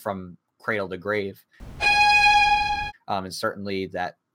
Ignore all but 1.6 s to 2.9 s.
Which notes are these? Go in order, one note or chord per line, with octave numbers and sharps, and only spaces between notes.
G#5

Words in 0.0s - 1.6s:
from cradle to grave.